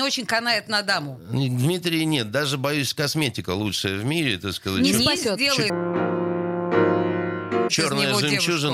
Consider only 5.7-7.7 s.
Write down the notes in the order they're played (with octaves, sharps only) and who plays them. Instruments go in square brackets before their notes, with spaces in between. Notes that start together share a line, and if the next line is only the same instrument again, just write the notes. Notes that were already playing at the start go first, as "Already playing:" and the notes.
Already playing: [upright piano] G#2 F#3 [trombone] F3
[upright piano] G#2 F#3 A#3 F4 A#4
G#2 F#3 A#3 F4 A#4
F#3 A#3 F4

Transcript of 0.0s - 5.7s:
очень канает на даму. Дмитрий нет, даже, боюсь, косметика лучшая в мире, так сказать. Не спасет. сделает